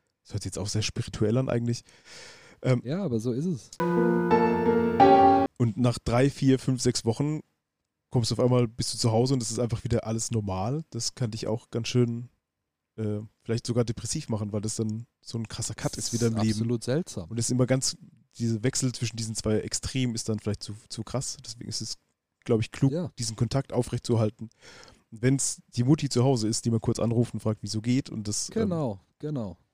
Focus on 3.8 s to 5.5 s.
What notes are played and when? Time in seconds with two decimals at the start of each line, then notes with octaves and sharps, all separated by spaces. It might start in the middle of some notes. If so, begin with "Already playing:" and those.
Already playing: F3 B4 B5
3.96 A#3
4.31 A#3 A4 A5
4.66 A#3
5.00 C#4 G4 G5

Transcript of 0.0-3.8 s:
Das hört sich jetzt auch sehr spirituell an eigentlich. ja, aber so ist es.